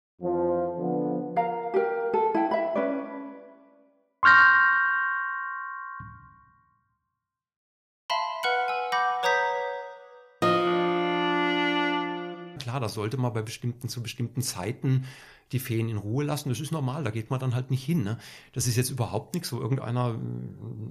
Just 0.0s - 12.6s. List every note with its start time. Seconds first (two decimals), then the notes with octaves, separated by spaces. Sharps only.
0.21 F2 E3 F3
0.78 D3 F3 B3
1.36 A#4 F5 A#5
1.74 G4 A#4
2.14 A4
2.34 E4 G5
2.51 E5 B5
2.75 C#4 B4 D5
4.23 C6 C#6 F6 G6 A#6
8.10 E5 F5 A5 B5 C6
8.43 B4 F#5 F6 F#6 C#7 F#7
8.68 G#5 E6
8.92 F#5 B5 D6 G6 A#6
9.23 B4 C#5 A#5 D#6 G6 B6
10.42 F3 D#5
10.67 D4